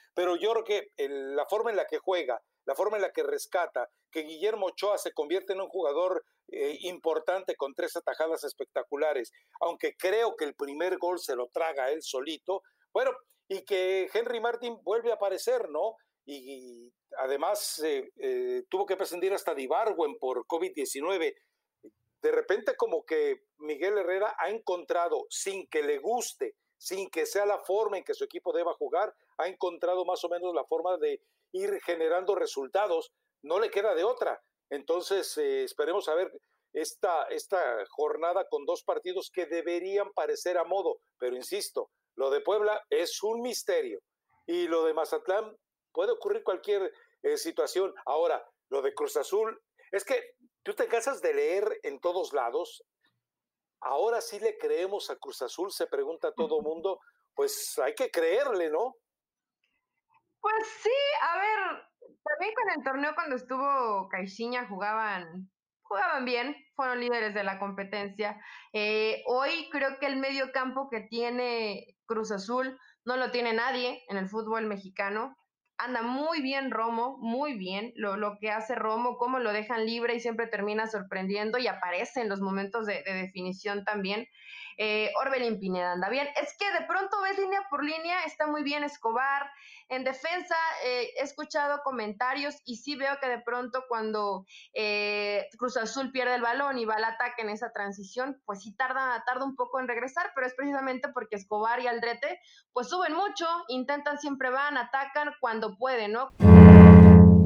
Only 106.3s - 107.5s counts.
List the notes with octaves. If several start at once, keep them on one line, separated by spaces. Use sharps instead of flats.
F2 G#2